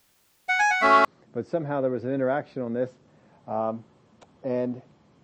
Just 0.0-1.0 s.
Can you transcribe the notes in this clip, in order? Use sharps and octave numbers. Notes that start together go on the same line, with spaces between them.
F#5
G#5
F#5
A3 C#4 F#4 E5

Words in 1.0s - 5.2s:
but somehow there was an interaction on this, um, and